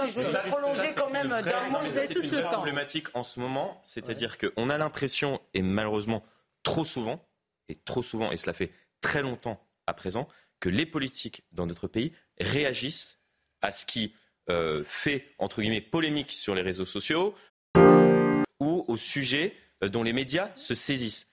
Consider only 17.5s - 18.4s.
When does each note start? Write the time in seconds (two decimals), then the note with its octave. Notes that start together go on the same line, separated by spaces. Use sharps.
17.75 D3 F3 A#3 D4 G4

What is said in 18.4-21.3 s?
ou au sujet euh, dont les médias se saisissent.